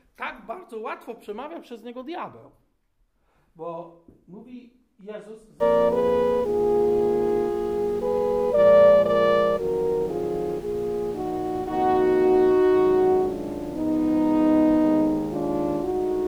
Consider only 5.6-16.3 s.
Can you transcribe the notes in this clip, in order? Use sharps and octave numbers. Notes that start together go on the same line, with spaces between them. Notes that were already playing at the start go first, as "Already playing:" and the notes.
Already playing: F2 F3 A#3 A#4 D5
G#4 B4
G#2 D#3 A#3 F4 G#4
G#2 F#3 A#3
G#4 B4
A#2 F3 G#3 A#4 D5
A#4 D5
F2 D#3 F#3 F#4 A#4
F4 G#4
A#2 F3 A#3 F4 G#4
D#4 F#4
F2 D#3 A#3 D#4 F#4
F#2 D#3 G#3
D4 F4
G#2 F3 G#3 B3 D#4
D#2 D#3 G#3
D4 F4
D2 D3 G#3 D#4 F#4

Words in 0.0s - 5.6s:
tak bardzo łatwo przemawia przez niego diabeł. Bo mówi Jezus,